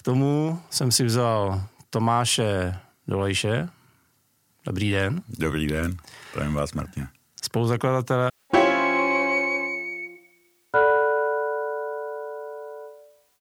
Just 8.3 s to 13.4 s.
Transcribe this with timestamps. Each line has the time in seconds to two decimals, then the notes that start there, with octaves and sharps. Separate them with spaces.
8.54 C#4 E4 F4 G4 C5 C#5 C#7
10.74 A4 D5 F#5 B5 F6 F#6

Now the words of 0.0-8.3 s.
tomu jsem si vzal Tomáše Dolejše. Dobrý den. Dobrý den, zdravím vás, Martin. Spoluzakladatele